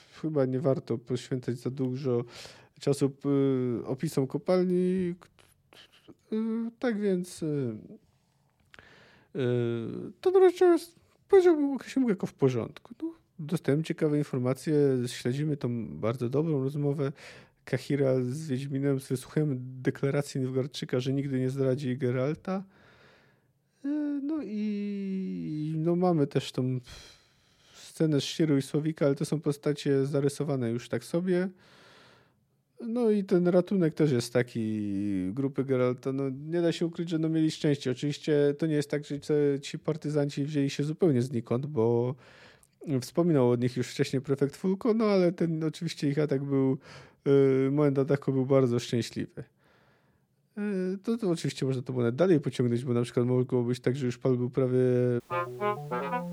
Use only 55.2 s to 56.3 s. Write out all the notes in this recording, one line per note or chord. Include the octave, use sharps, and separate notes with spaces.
B2 F3
B2
B2 G#3
D3
B2 F3
C#3 F#3
F3
B3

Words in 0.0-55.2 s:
chyba nie warto poświęcać za dużo czasu opisom kopalni. Tak więc to wreszcie jest, powiedziałbym, określił jako w porządku. No, dostałem ciekawe informacje, śledzimy tą bardzo dobrą rozmowę Kahira z Wiedźminem, wysłuchałem deklaracji Nilfgaardczyka, że nigdy nie zdradzi Geralta. No i no mamy też tą scenę z Shiru i Słowika, ale to są postacie zarysowane już tak sobie. No i ten ratunek też jest taki grupy Geralta. No, nie da się ukryć, że no mieli szczęście. Oczywiście to nie jest tak, że ci partyzanci wzięli się zupełnie znikąd, bo wspominał o nich już wcześniej prefekt Fulko, no ale ten oczywiście ich atak był, yy, moment ataku był bardzo szczęśliwy. Yy, to, to oczywiście można to było dalej pociągnąć, bo na przykład mogło być tak, że już pal był prawie,